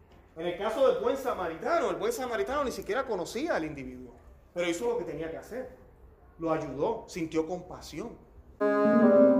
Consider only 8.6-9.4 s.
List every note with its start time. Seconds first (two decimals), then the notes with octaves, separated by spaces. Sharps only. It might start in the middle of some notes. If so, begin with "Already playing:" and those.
Already playing: G#3 C#4
8.85 A3
8.93 A#3
9.02 G3 B3
9.16 C4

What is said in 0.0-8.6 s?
En el caso del buen samaritano, el buen samaritano ni siquiera conocía al individuo, pero hizo lo que tenía que hacer. Lo ayudó, sintió compasión.